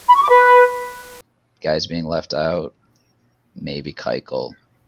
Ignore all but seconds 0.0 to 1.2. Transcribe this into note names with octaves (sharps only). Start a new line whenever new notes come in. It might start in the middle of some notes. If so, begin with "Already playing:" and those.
B5
C#6
D6
B4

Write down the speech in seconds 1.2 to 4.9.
guys being left out maybe keuchel